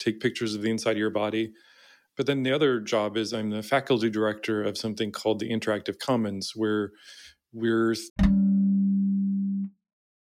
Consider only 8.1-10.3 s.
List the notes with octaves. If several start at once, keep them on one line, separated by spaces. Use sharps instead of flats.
G3 C#4